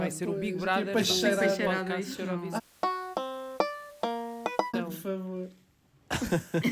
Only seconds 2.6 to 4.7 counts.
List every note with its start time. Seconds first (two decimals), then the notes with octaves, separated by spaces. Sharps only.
2.83 F#4
3.17 C4
3.60 D5
4.03 A#3
4.46 B4
4.59 B5